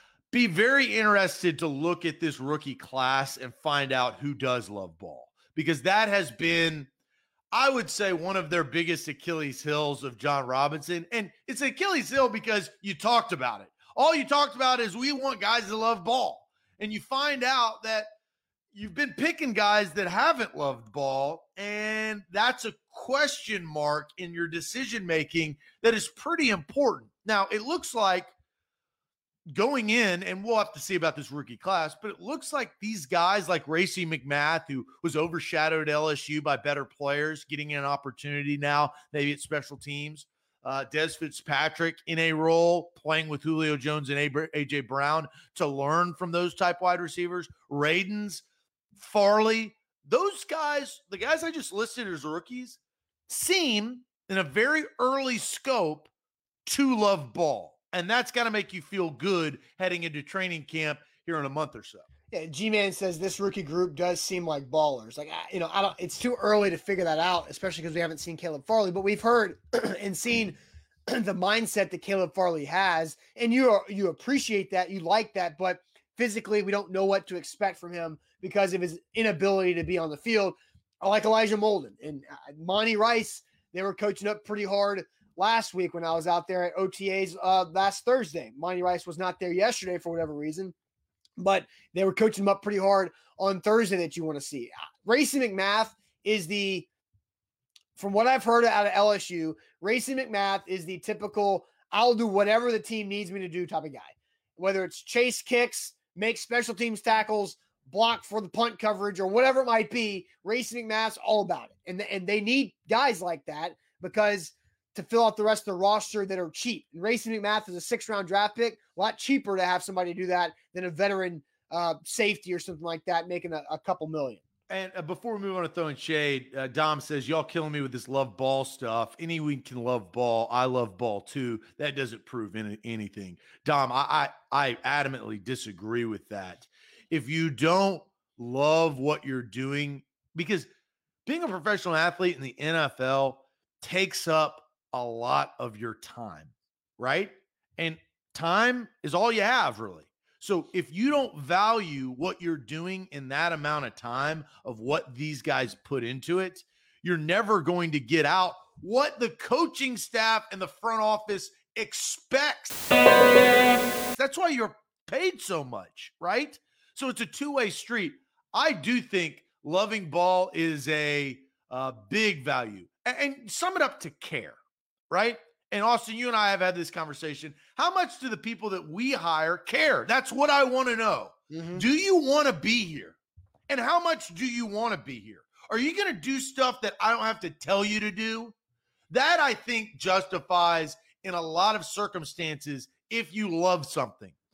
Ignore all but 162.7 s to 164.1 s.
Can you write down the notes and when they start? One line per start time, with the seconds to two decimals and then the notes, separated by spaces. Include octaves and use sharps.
162.91 B3 C#5 D#5
163.06 C5 D5
163.20 B4 C#5
163.35 B4 C#5